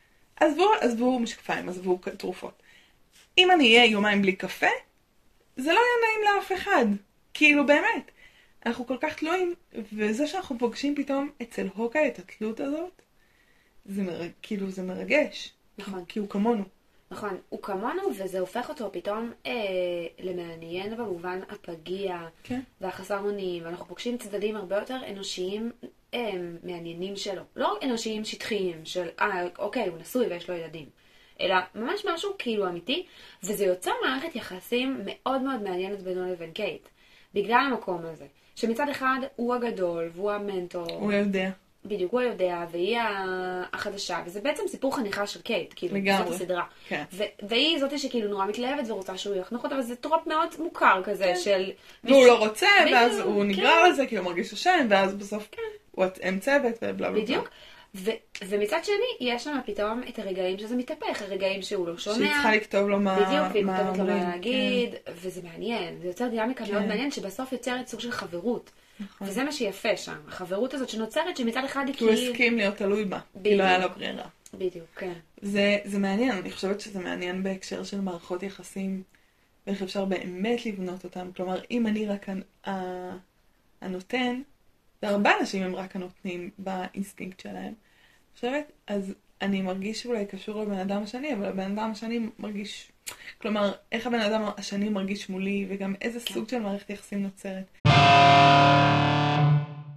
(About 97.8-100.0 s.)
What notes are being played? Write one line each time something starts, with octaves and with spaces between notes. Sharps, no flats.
D3 F5